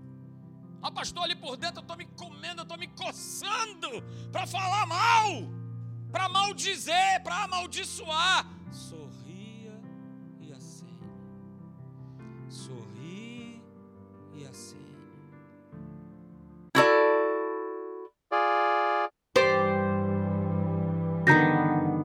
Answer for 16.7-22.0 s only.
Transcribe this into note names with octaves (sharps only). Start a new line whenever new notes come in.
E4 F#4 A4 D5
F4 G#4 D5
G2 E3 G3 G4 C5 D5
D3 D#3 B3 A#5 G6 A#6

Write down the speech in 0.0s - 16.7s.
Ah, pastor, ali por dentro eu estou me comendo, eu estou me coçando para falar mal para maldizer, para amaldiçoar. Sorria e acene. Sorri e acene.